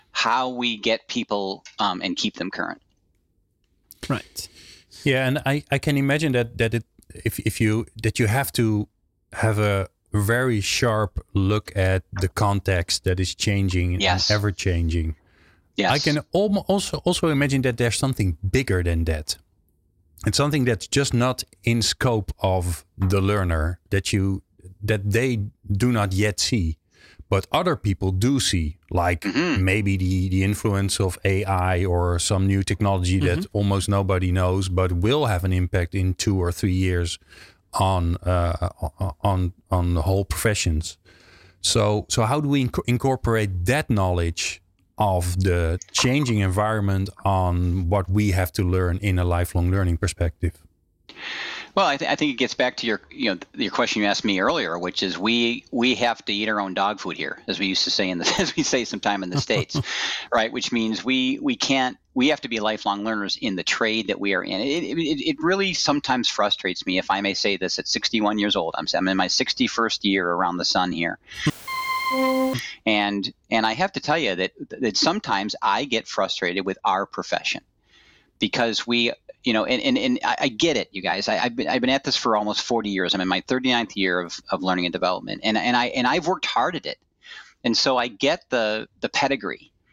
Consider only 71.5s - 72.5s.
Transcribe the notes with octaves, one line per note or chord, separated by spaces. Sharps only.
C6
C4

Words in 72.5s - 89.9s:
and and I have to tell you that that sometimes I get frustrated with our profession because we you know, and, and, and I, get it, you guys. I, have been I've been at this for almost 40 years. I'm in my 39th year of, of learning and development, and and I and I've worked hard at it, and so I get the the pedigree,